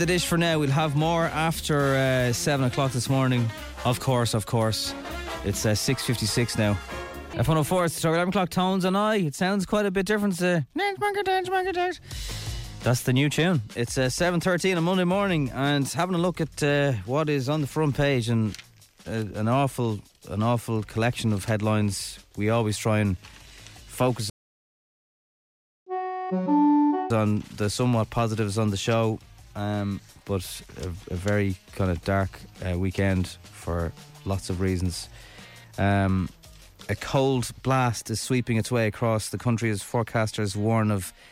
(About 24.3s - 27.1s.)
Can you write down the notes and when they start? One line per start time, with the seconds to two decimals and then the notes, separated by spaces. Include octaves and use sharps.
25.89 F#4
26.32 F#3
26.48 D4
26.93 F#4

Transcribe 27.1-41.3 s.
on the somewhat positives on the show, um, but a, a very kind of dark uh, weekend for lots of reasons. Um, a cold blast is sweeping its way across the country as forecasters warn of